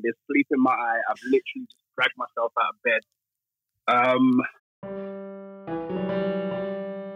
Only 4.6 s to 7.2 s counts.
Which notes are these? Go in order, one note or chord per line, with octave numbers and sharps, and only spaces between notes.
G3
E3
F#3
G3
G3
G3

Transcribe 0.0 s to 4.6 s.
There's sleep in my eye. I've literally just dragged myself out of bed. Um,